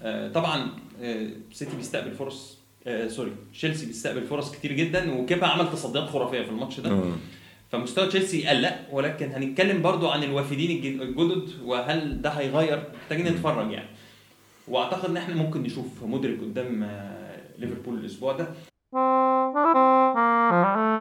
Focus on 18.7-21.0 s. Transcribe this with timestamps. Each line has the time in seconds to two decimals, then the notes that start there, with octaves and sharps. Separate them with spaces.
18.94 C4
19.55 D4
19.65 E4
19.74 C4
20.15 A#3
20.51 F3
20.63 G3
20.75 A3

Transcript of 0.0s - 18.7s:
آه طبعا آه سيتي بيستقبل فرص آه sorry تشيلسي بيستقبل فرص كتير جدا. وكيبا عمل تصديات خرافية في الماتش ده. آه. فمستوى تشيلسي قلق ولكن هنتكلم برضو عن الوافدين الج- الجدد وهل ده هيغير؟ محتاجين نتفرج يعني. وأعتقد إن إحنا ممكن نشوف مدرك قدام آه، ليفربول الأسبوع ده.